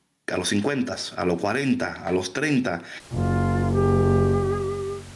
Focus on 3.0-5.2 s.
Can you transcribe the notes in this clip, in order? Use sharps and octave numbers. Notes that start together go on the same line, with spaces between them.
F#1 F4
G4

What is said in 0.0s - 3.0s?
a los 50, a los 40, a los 30.